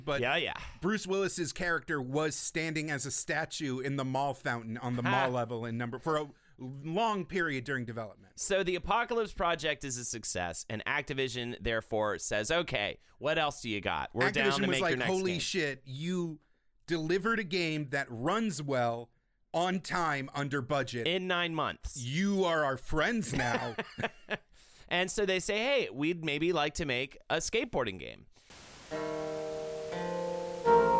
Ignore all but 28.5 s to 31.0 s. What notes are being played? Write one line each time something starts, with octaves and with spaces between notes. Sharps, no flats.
D#3 G3 A3
F3 B4
A1 A2 F3 A3 C4 A#4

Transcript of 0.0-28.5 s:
But yeah, yeah. Bruce Willis's character was standing as a statue in the mall fountain on the mall level in number for a long period during development. So the Apocalypse project is a success, and Activision therefore says, "Okay, what else do you got? We're down Activision to was make like, your next "Holy game." shit, you delivered a game that runs well." On time, under budget. in nine months. you are our friends now. And so they say, hey, we'd maybe like to make a skateboarding game.